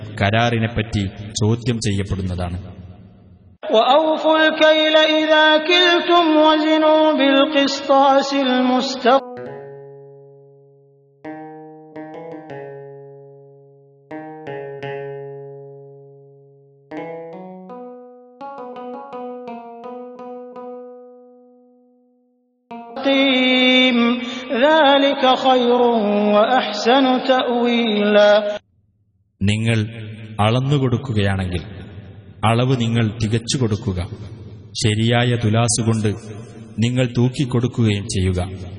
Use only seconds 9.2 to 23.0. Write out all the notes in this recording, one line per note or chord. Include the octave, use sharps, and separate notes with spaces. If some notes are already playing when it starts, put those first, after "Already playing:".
Already playing: B3
B2
C#3
D#3
D#3
E3
D#3
C#3
D#3
C#3
C#3
D#3
E3
F#3
B3
C#4
B3
B3
C#4
B3
A#3
B3
B3
B3
A#3